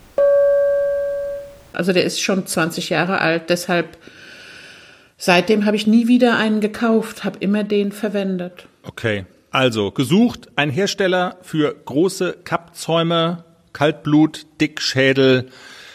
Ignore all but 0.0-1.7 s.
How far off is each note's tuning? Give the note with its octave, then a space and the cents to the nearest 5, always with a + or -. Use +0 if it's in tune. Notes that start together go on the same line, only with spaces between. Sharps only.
C#5 +35